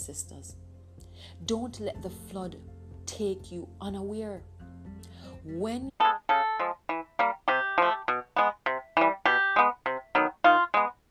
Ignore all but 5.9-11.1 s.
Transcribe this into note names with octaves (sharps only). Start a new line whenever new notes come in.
G#3 B3 A4
C#3 A4
F3 G#3
E3
G3 A#3
C3 G4
F3 A3
B2
G#3 B3
C3
E3 G3
B2 G4
G#3 B3
C3
D#3 F#3 B3
D#3 F4
G#3 B3